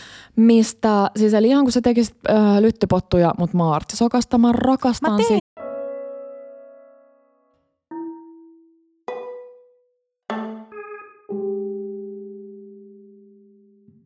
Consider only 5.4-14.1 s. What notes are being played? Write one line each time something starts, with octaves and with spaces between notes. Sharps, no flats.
B3 C#4 D#5 E5
E4
B4
A3
G#4
G#3 G4 G#4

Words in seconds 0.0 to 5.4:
mistä, siis eli ihan kun sä tekisit äh, lyttypottuja, mutta maartsokasta, mä rakastan Mä tein